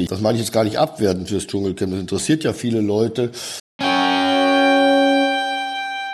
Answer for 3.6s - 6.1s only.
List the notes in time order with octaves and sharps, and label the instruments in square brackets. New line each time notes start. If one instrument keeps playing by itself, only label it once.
[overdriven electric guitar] C#4 F#4 [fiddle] G5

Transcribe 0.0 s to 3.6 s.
Das meine ich jetzt gar nicht abwerten fürs Dschungelcamp. Das interessiert ja viele Leute.